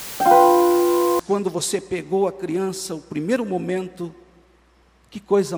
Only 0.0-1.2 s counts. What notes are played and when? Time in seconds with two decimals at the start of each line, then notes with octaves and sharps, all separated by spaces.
0.20 G5
0.26 F4
0.31 B4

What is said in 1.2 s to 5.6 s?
quando você pegou a criança, o primeiro momento, que coisa